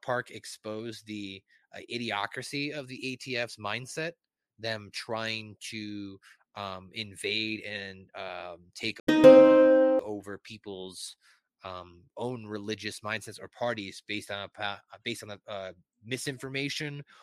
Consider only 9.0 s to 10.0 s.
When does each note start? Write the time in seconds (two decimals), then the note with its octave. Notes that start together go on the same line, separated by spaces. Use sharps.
9.08 D#4 D#5
9.24 C4 C5